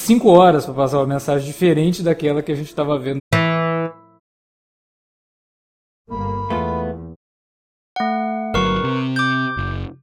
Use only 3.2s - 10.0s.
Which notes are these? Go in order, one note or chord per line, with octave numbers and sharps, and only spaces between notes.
E3
G1 A#3 B5
E2 A3 B3 F4
A3 F#5
G1 F#3 A#4 B4 C#6
C3
D6 G6
F#1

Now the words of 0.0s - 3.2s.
cinco horas para passar uma mensagem diferente daquela que a gente estava vendo